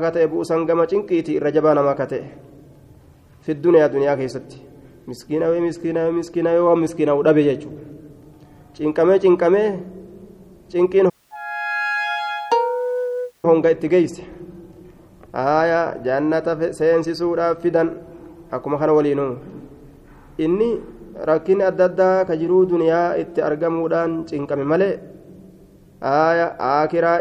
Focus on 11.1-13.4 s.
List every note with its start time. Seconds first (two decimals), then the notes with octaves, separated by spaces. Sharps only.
11.34 F5 G#5
12.52 A#4 B4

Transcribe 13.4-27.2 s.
honga itti geeyse aaya jannata seensisuudhaaf fidan akkuma kana waliinuu inni rakkinni adda addaa ka jiruu duniyaa itti argamuudhaan cinqame malee akiraa